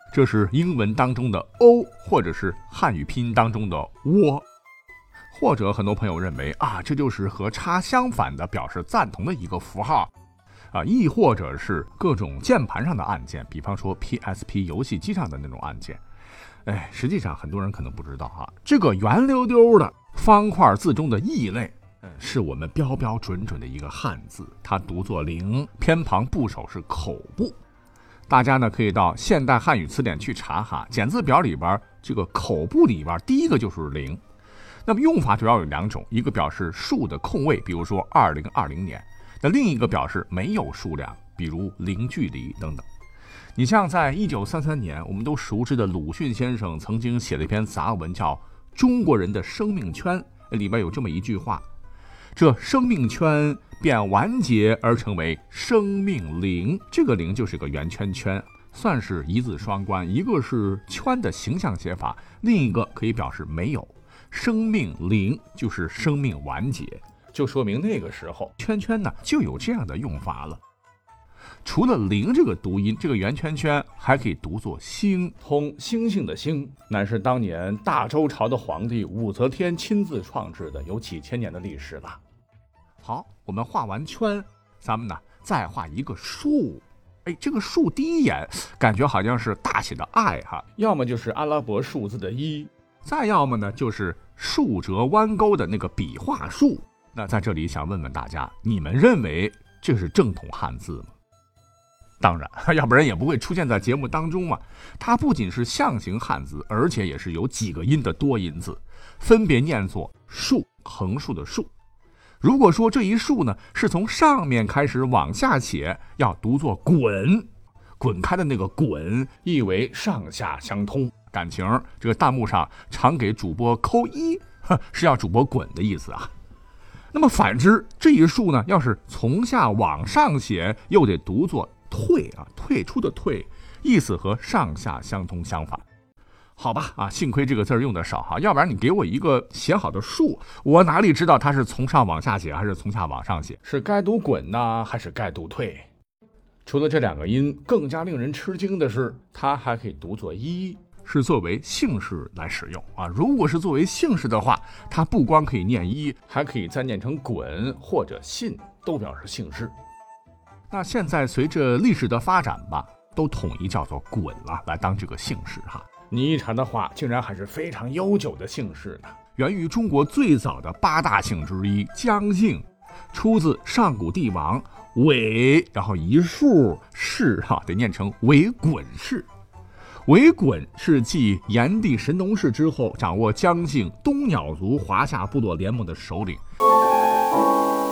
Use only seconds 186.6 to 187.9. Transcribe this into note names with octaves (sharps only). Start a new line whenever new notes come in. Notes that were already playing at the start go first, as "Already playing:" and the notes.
Already playing: A#2 F3 A3 C4 C#6
A5
G5
G#5
G#5
G5
E3 G#3 C#4 E4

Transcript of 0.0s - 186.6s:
这是英文当中的 “o”，或者是汉语拼音当中的“窝”，或者很多朋友认为啊，这就是和叉相反的，表示赞同的一个符号 啊，亦或者是各种键盘上的按键，比方说 PSP 游戏机上的那种按键。哎，实际上很多人可能不知道哈，这个圆溜溜的方块字中的异类，是我们标标准准的一个汉字，它读作“零”，偏旁部首是口部。大家呢可以到现代汉语词典去查哈，简字表里边这个口部里边第一个就是零。那么用法主要有两种，一个表示数的空位，比如说二零二零年；那另一个表示没有数量，比如零距离等等。你像在一九三三年，我们都熟知的鲁迅先生曾经写了一篇杂文叫《中国人的生命圈》，里边有这么一句话：这生命圈。便完结而成为生命灵，这个灵就是个圆圈圈，算是一字双关，一个是圈的形象写法，另一个可以表示没有。生命灵就是生命完结，就说明那个时候圈圈呢就有这样的用法了。除了灵这个读音，这个圆圈圈还可以读作星，通星星的星，乃是当年大周朝的皇帝武则天亲自创制的，有几千年的历史了。好，我们画完圈，咱们呢再画一个竖。哎，这个竖第一眼感觉好像是大写的爱哈，要么就是阿拉伯数字的一，再要么呢就是竖折弯钩的那个笔画竖。那在这里想问问大家，你们认为这是正统汉字吗？当然， 要不然也不会出现在节目当中嘛。它不仅是象形汉字，而且也是有几个音的多音字，分别念作竖，横竖的竖。如果说这一竖呢是从上面开始往下写，要读作滚，滚开的那个滚，意为上下相通。感情这个弹幕上常给主播扣一，是要主播滚的意思啊。那么反之，这一竖呢，要是从下往上写，又得读作退啊，退出的退，意思和上下相通相反。好吧，啊，幸亏这个字儿用的少哈，要不然你给我一个写好的数，我哪里知道它是从上往下写还是从下往上写？是该读滚呢，还是该读退？除了这两个音，更加令人吃惊的是，它还可以读作一，是作为姓氏来使用啊。如果是作为姓氏的话，它不光可以念一，还可以再念成滚或者信，都表示姓氏。那现在随着历史的发展吧，都统一叫做滚了，来当这个姓氏哈。你一查的话，竟然还是非常悠久的姓氏呢，源于中国最早的八大姓之一姜姓，出自上古帝王韦，然后一竖氏哈，得念成韦滚氏。韦滚是继炎帝神农氏之后，掌握江姓东鸟族华夏部落联盟的首领。